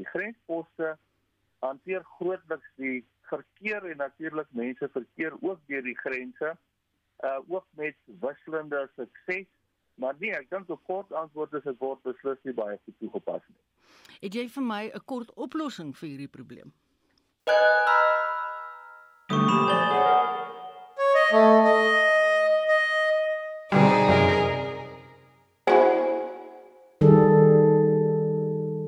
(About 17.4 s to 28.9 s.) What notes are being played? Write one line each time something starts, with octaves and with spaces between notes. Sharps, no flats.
B4 D#5 G#5 F#6 G#6
A#5 B5 E6 F6
D3 G3 A3 C#6 D#6
A#2 F3 A#3 G4 B5 D#6 E7
C5 D5 G#5 G7
G#4 C#5 F#5 D#6
A#4
C#5
D#5
A3
D#5
D#5
B2 D3 G3 C4 D#4 G#4 D5
F#2 C3 G#4 A#4
E4 F#4 G#4 C5 F#5
D#3 G3 G#4 A4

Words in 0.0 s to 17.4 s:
Die grensposte hanteer grootliks die verkeer en natuurlik mense verkeer ook deur die grense uh ook met wisselende sukses. Maar nee, ek dink 'n kort antwoord is dit word beslis nie baie goed toegepas nie. Het jy vir my 'n kort oplossing vir hierdie probleem?